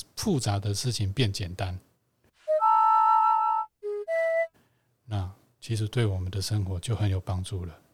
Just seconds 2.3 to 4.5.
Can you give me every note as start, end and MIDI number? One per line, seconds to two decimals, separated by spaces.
2.47 2.59 75
2.61 3.59 81
2.61 3.59 82
2.61 3.59 88
3.83 4.01 68
4.07 4.41 76